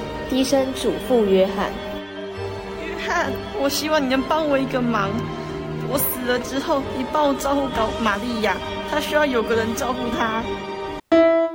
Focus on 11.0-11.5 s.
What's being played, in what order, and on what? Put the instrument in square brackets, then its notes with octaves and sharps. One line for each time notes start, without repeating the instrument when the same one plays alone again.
[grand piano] E4